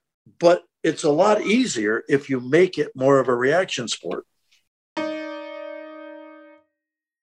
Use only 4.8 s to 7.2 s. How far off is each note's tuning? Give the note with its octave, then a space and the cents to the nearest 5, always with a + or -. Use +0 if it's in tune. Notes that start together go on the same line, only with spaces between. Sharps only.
D#4 +0 D5 -10